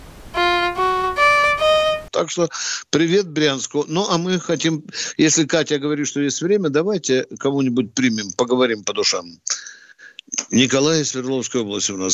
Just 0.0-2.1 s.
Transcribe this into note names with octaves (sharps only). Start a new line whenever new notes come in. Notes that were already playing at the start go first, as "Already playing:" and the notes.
F4
F#4
D5
D#5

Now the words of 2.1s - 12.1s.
Так что привет Брянску. Ну, а мы хотим, если Катя говорит, что есть время, давайте кому-нибудь примем, поговорим по душам. Николай из Свердловской области у нас.